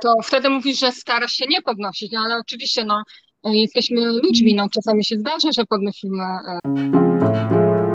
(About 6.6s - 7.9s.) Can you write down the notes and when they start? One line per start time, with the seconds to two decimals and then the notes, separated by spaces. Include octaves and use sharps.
6.64 C#3
6.93 F3 G#3 C4 F4
7.22 A2
7.51 F3 G#3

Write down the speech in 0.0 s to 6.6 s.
to wtedy mówisz, że starasz się nie podnosić, no ale oczywiście no, jesteśmy ludźmi, no czasami się zdarza, że podnosimy,